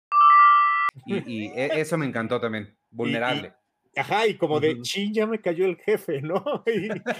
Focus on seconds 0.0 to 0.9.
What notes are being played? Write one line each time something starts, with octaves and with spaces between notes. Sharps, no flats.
D6
E6
B6
F6
E6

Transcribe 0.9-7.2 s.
y, e, eso me encantó también, vulnerable. ajá, y como de, ching, ya me cayó el jefe, ¿no?